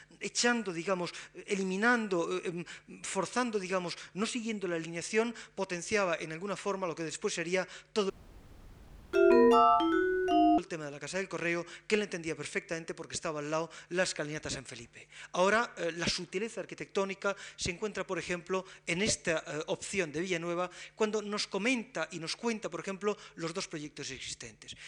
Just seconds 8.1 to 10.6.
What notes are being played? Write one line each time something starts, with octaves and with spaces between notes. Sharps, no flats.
F4 G4 E5
B3 A#4
F5 A5 D6 E6
E4
F#4
D#4 F5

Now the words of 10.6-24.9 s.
el tema de la Casa del Correo, que él entendía perfectamente porque estaba al lado la escalinata San Felipe. Ahora, eh, la sutileza arquitectónica se encuentra, por ejemplo, en esta eh, opción de Villanueva, cuando nos comenta y nos cuenta, por ejemplo, los dos proyectos existentes.